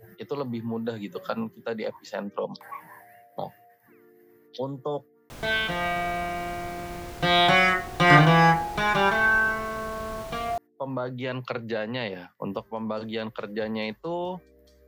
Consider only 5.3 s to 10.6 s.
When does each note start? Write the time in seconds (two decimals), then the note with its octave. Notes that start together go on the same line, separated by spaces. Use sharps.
5.43 A3
5.69 F3
7.23 F3
7.48 F#3
8.00 F3
8.10 D3
8.18 D#3
8.27 E3
8.78 G#3
8.95 G3
9.11 A3
10.32 A#3